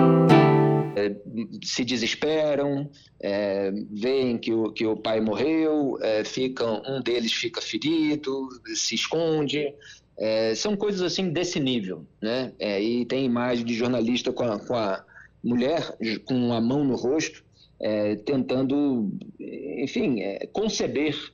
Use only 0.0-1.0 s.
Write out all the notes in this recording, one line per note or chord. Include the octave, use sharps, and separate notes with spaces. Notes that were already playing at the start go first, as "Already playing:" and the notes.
Already playing: E3 C4 G4
D3 A3 E4 G4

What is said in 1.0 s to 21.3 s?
se desesperam, veem que o, que o pai morreu, ficam, um deles fica ferido, se esconde. É, são coisas assim desse nível, né? É, e tem imagem de jornalista com a, com a mulher com a mão no rosto, é, tentando, enfim, é, conceber